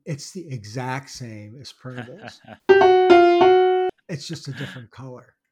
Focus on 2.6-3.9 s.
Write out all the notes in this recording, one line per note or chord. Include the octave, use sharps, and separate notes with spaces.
G4
F#4
F4
F#4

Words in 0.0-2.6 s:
it's the exact same as printables.